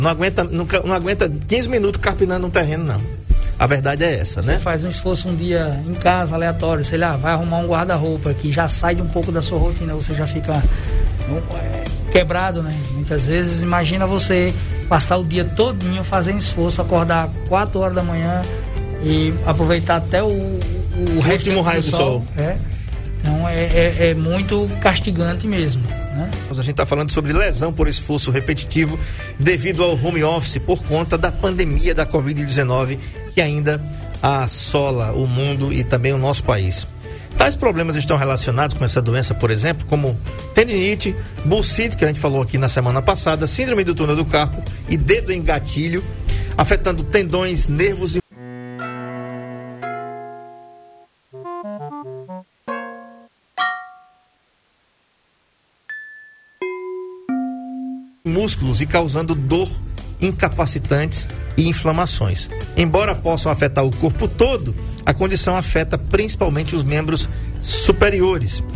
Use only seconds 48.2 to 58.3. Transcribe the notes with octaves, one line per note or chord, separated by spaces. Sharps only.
B2
A3 E5 F6
F4 G#4 E6
C3
F4
G#3
D3
D4
C3
F#3
A#3 C5 C#5
F#5 C#6 D6 F6 A#6
A6
F#4
C4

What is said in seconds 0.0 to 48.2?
não aguenta, não, não aguenta 15 minutos carpinando um terreno, não. A verdade é essa, Você né? faz um esforço um dia em casa, aleatório, sei lá, vai arrumar um guarda-roupa que já sai de um pouco da sua rotina, você já fica um, é, quebrado, né? Muitas vezes, imagina você passar o dia todinho fazendo esforço, acordar 4 horas da manhã e aproveitar até o, o, resto último raio do sol. É. Então é, é, é muito castigante mesmo, né? A gente está falando sobre lesão por esforço repetitivo devido ao home office por conta da pandemia da Covid-19 que ainda assola o mundo e também o nosso país. Tais problemas estão relacionados com essa doença, por exemplo, como tendinite, bursite, que a gente falou aqui na semana passada, síndrome do túnel do carpo e dedo em gatilho, afetando tendões, nervos e